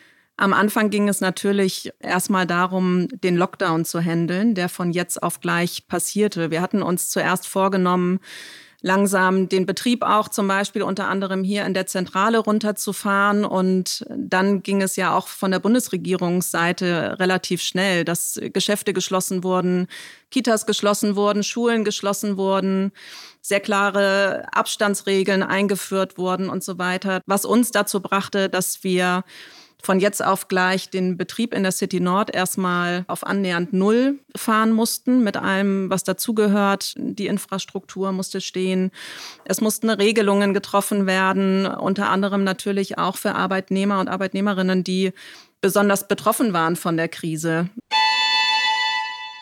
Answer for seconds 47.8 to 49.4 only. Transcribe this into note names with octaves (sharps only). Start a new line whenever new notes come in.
A5 B5